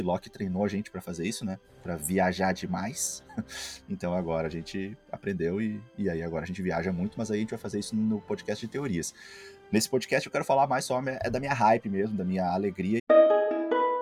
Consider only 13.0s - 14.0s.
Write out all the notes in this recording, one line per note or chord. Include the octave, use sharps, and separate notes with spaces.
E4 D#5
G#4
E4
B4